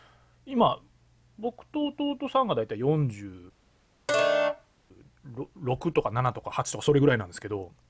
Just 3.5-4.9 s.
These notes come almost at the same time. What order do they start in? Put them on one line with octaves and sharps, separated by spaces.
D4 A3 D#3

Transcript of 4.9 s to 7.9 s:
46とか7とか8とかそれぐらいなんですけど